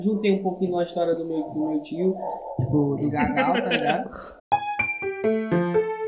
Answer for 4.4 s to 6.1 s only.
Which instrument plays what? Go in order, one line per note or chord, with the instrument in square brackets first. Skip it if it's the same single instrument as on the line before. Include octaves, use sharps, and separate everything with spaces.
[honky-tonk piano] G#5
D7
G4
A3
F3
A4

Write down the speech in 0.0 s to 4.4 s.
Juntei um pouquinho na história do meu, do meu tio, tipo, do Gagal, tá ligado?